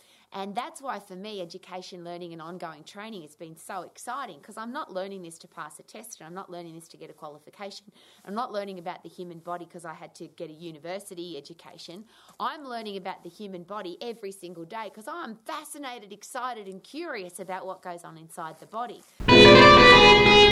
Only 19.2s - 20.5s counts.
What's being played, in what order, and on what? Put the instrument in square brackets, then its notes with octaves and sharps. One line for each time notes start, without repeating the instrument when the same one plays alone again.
[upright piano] B2 G#3 C4 F4 [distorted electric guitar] B4
[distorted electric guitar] D5
C5
D5
B4
G#4
G#4